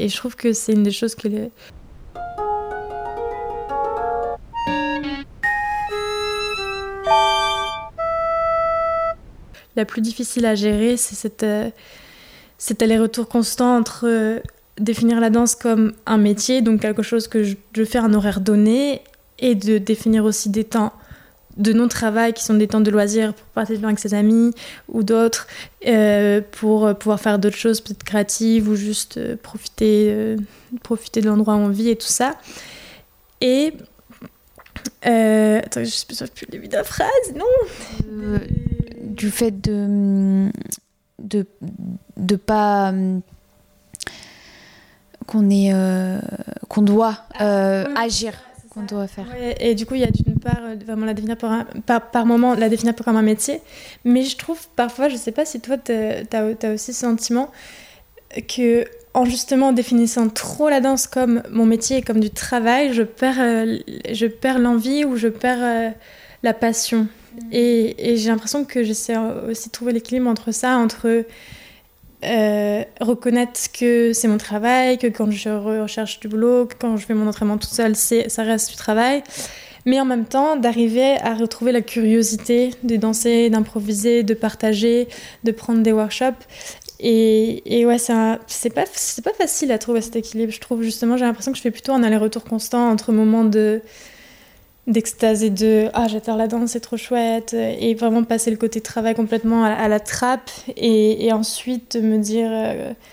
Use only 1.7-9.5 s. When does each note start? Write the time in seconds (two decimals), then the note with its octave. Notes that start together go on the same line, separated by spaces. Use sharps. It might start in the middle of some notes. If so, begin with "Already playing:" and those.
2.15 F5
2.38 G#4
2.71 F#5
2.90 F5
3.05 A#5
3.17 A#4
3.31 B4
3.50 A#4
3.69 C#4
3.84 A4
3.97 A#3
4.23 D5
4.54 A#5
4.67 D4 C#5
5.03 C#4 G#5
5.43 G#5 A#6
5.90 G#4 E6
6.57 G4
7.07 E5 A5 D6 G6
7.98 E5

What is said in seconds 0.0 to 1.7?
Et je trouve que c'est une des choses qui est